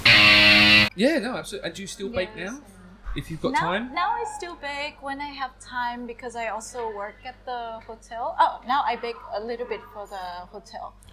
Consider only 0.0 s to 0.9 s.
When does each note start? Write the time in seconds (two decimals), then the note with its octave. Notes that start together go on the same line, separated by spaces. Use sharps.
0.06 A#2
0.12 G#2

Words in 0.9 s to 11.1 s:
Yeah, no, absolutely. And do you still bake Yes, now? If you've got now, time? now I still bake when I have time because I also work at the hotel. Oh, now I bake a little bit for the hotel.